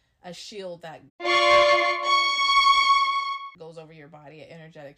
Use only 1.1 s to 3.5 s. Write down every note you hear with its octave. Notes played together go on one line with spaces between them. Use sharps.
F4 D5 C#6 C7
C#6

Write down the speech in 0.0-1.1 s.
a shield that